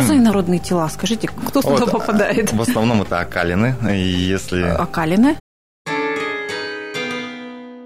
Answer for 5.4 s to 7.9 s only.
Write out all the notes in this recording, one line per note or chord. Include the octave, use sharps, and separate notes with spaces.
C#4 D4 E4 A4
G#4 D#5
D#4 B4 F#5
B3 F5 G5
B3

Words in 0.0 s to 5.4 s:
Что за инородные тела? Скажите, кто туда вот, попадает? В основном это окалины. Если... Окалины?